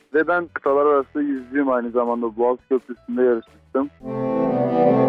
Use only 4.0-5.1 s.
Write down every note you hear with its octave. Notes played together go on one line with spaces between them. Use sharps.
C3 A3 C4
E3
C3 G3 B3
E3 G3 B3
C3 A3 C4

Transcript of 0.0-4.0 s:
Ve ben kıtalar arası yüzücüyüm aynı zamanda. Boğaz Köprüsü'nde yarışmıştım.